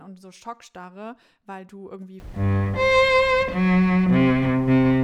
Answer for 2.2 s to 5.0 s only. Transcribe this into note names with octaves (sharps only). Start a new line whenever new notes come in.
G2
C5
F#3
C3
C3